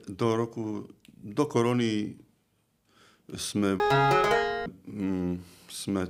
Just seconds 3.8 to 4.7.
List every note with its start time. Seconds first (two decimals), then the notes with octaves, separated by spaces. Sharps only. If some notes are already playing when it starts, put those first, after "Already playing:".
Already playing: G#4
3.90 C#3
4.11 F#3
4.24 G#3
4.31 A#3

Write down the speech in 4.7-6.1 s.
mm, sme